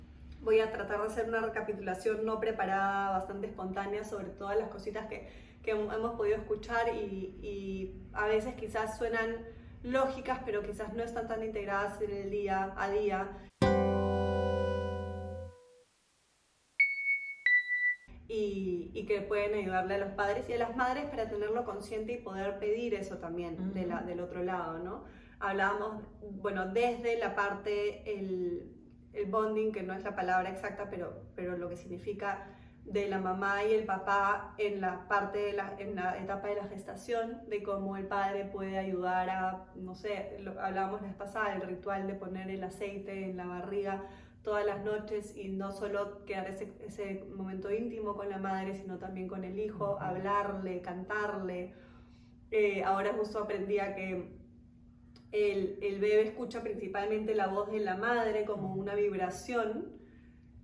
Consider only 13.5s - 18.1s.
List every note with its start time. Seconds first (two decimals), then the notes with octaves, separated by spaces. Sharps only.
13.62 F2 G3 G#3 B4 C5 F#5
16.80 C#7
17.46 B6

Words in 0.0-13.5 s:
voy a tratar de hacer una recapitulación no preparada, bastante espontánea sobre todas las cositas que, que hemos podido escuchar y, y a veces quizás suenan lógicas, pero quizás no están tan integradas en el día a día